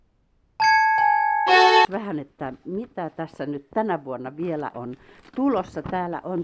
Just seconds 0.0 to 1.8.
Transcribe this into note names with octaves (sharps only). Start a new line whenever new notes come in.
A5 G#6 C#7
G#5
F#4 A4 C#6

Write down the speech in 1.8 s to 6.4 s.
vähän, että mitä tässä nyt tänä vuonna vielä on tulossa. Täällä on